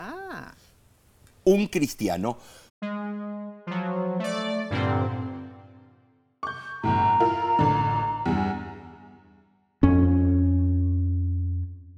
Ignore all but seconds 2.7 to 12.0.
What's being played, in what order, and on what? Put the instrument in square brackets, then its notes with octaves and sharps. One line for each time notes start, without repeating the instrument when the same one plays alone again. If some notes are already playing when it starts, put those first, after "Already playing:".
[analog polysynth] G#3
F3 F#3
A3 D5
G2 A#2 D3 C4
[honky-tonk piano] C#6 G6
[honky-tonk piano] G1 E2 A2 [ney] A#5
[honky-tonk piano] E4 F4 A#4
A1 D3
E2 G2
[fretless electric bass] F2 C#4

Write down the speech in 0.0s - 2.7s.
ah, Un cristiano